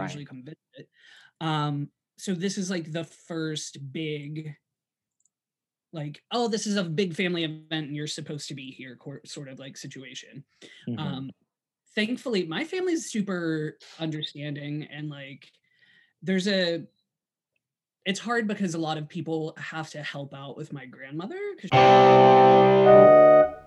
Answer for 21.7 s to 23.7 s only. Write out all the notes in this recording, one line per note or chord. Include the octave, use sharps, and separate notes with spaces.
C3 G3 B3 C4
D2 D#5 F#5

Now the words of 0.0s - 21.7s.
usually come visit. Um, so this is like the first big, like, oh, this is a big family event, and you're supposed to be here, sort of like situation mhm. um thankfully my family's super understanding and like there's a it's hard because a lot of people have to help out with my grandmother because